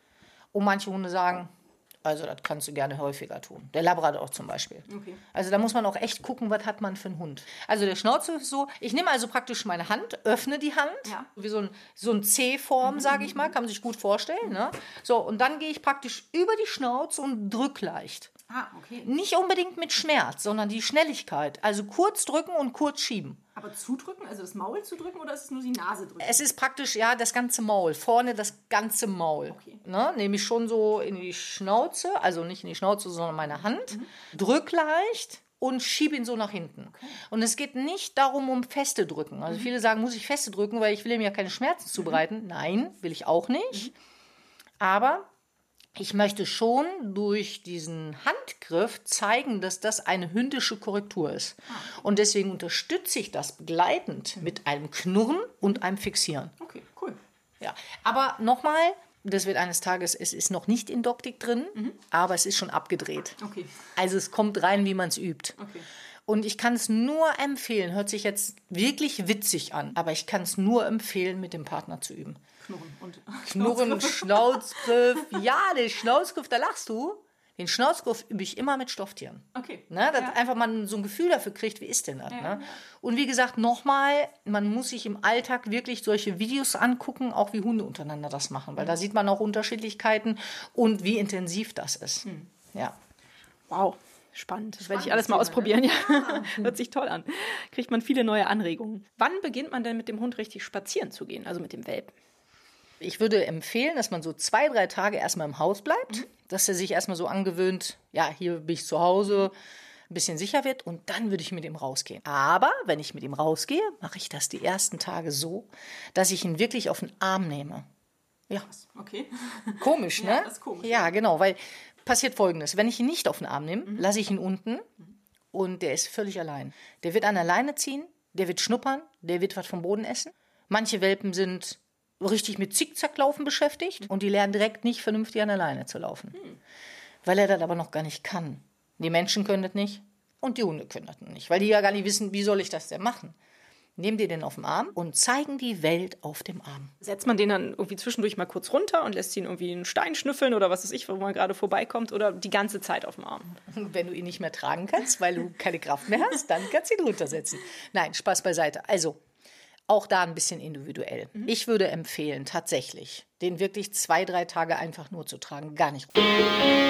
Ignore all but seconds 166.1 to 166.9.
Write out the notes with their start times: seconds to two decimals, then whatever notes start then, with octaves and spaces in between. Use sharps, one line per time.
166.16 F3 G#3
166.39 G#3
166.60 F3 C#4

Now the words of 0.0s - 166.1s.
Und manche Hunde sagen, also das kannst du gerne häufiger tun. Der Labrador zum Beispiel. Okay. Also da muss man auch echt gucken, was hat man für einen Hund. Also der Schnauze ist so, ich nehme also praktisch meine Hand, öffne die Hand, Ja. wie so ein, so ein C-Form, sage ich mal, kann man sich gut vorstellen. Ne? So, und dann gehe ich praktisch über die Schnauze und drück leicht. Ah, okay. Nicht unbedingt mit Schmerz, sondern die Schnelligkeit. Also kurz drücken und kurz schieben. Aber zudrücken, also das Maul zu drücken oder ist es nur die Nase drücken? Es ist praktisch, ja, das ganze Maul. Vorne das ganze Maul. Okay. Ne? Nehme ich schon so in die Schnauze, also nicht in die Schnauze, sondern meine Hand. Drück leicht und schiebe ihn so nach hinten. Und es geht nicht darum, um feste drücken. Also viele sagen, muss ich feste drücken, weil ich will ihm ja keine Schmerzen zubereiten. Nein, will ich auch nicht. Aber ich möchte schon durch diesen Handgriff zeigen, dass das eine hündische Korrektur ist. Und deswegen unterstütze ich das begleitend mit einem Knurren und einem Fixieren. Okay, cool. Ja, aber nochmal, das wird eines Tages, es ist noch nicht in Doktik drin, aber es ist schon abgedreht. Okay. Also es kommt rein, wie man es übt. Okay. Und ich kann es nur empfehlen, hört sich jetzt wirklich witzig an, aber ich kann es nur empfehlen, mit dem Partner zu üben. Knurren und Knurren, Schnauzgriff, ja, den Schnauzgriff, da lachst du. Den Schnauzgriff übe ich immer mit Stofftieren. Okay. Ne, dass Ja. einfach man so ein Gefühl dafür kriegt, wie ist denn das? Ja, ne? ja. Und wie gesagt, nochmal, man muss sich im Alltag wirklich solche Videos angucken, auch wie Hunde untereinander das machen, weil da Mhm. sieht man auch Unterschiedlichkeiten und wie intensiv das ist. Mhm. Ja. Wow, spannend. Das werde ich alles mal ausprobieren. Ja. Hört sich toll an. Kriegt man viele neue Anregungen. Wann beginnt man denn mit dem Hund richtig spazieren zu gehen, also mit dem Welpen? Ich würde empfehlen, dass man so zwei, drei Tage erstmal im Haus bleibt, dass er sich erstmal so angewöhnt, ja, hier bin ich zu Hause, ein bisschen sicher wird und dann würde ich mit ihm rausgehen. Aber wenn ich mit ihm rausgehe, mache ich das die ersten Tage so, dass ich ihn wirklich auf den Arm nehme. Ja, Okay. komisch, ne? Ja, das ist komisch, Ja, genau, weil passiert folgendes, wenn ich ihn nicht auf den Arm nehme, Mhm. lasse ich ihn unten und der ist völlig allein. Der wird an der Leine ziehen, der wird schnuppern, der wird was vom Boden essen. Manche Welpen sind richtig mit Zickzacklaufen beschäftigt und die lernen direkt nicht vernünftig an der Leine zu laufen. Hm. Weil er das aber noch gar nicht kann. Die Menschen können das nicht und die Hunde können das nicht, weil die ja gar nicht wissen, wie soll ich das denn machen. Nehmen die den auf den Arm und zeigen die Welt auf dem Arm. Setzt man den dann irgendwie zwischendurch mal kurz runter und lässt ihn irgendwie einen Stein schnüffeln oder was weiß ich, wo man gerade vorbeikommt oder die ganze Zeit auf dem Arm? Wenn du ihn nicht mehr tragen kannst, weil du keine Kraft mehr hast, dann kannst du ihn runtersetzen. Nein, Spaß beiseite. Also, auch da ein bisschen individuell. Ich würde empfehlen, tatsächlich, den wirklich zwei, drei Tage einfach nur zu tragen, gar nicht